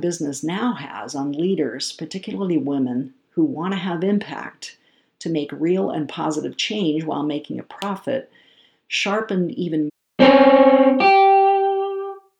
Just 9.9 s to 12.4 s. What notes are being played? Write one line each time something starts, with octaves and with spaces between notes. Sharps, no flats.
C4 C#4
G4